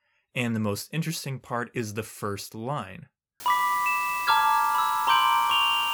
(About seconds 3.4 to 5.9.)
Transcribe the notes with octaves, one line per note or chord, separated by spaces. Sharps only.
B5 D6 B6
E7
A5 A#5 D6 F6 G#6
B5 E6
A#5 C6 D6 G6 D7 F#7
C#6 F7 G7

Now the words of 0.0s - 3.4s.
And the most interesting part is the first line.